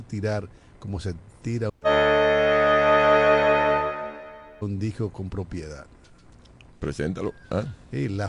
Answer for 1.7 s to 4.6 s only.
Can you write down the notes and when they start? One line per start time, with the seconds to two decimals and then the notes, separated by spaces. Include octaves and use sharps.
1.84 D2 A4 C#5 D#5